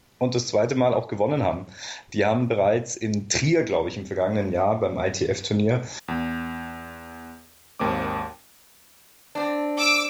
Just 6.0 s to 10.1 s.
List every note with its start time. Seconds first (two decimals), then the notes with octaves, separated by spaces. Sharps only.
6.08 E2
7.80 G#1 D#2 A#3 C4 D6
9.35 C4 D4
9.77 D6 E6